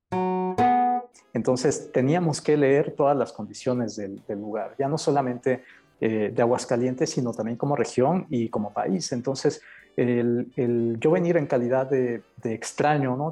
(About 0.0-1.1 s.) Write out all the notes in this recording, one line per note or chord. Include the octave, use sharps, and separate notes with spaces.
F#3
B3 G#4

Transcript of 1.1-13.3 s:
Entonces teníamos que leer todas las condiciones del, lugar, ya no solamente eh, de Aguascalientes, sino también como región y como país. Entonces, el, yo venir en calidad de, extraño, ¿no?